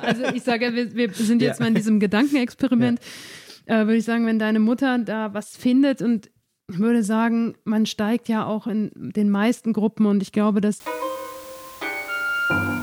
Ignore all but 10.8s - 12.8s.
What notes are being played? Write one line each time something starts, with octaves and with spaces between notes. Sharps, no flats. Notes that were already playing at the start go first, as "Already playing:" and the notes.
D#4 B4
C5
D4 G4 G#4 C#7
F6
G1 E2 D7